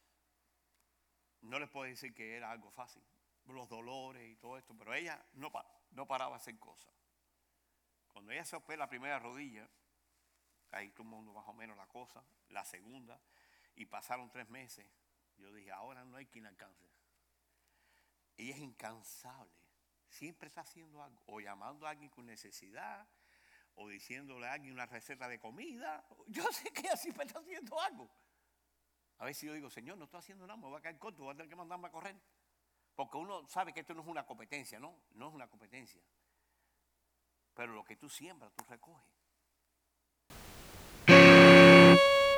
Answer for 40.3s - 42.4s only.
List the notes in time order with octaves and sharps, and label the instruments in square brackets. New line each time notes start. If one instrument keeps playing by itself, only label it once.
[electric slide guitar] F3 C#4 [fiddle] C#5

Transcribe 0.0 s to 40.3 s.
no les puedo decir que era algo fácil. Los dolores y todo esto, pero ella no, no paraba de hacer cosas. Cuando ella se opera la primera rodilla, ahí todo el mundo más o menos la cosa, la segunda, y pasaron tres meses. Yo dije, ahora no hay quien alcance. Ella es incansable, siempre está haciendo algo, o llamando a alguien con necesidad, o diciéndole a alguien una receta de comida. Yo sé que ella siempre está haciendo algo. A veces yo digo, Señor, no estoy haciendo nada, me voy a caer corto, voy a tener que mandarme a correr. Porque uno sabe que esto no es una competencia, ¿no? No es una competencia. Pero lo que tú siembras, tú recoges.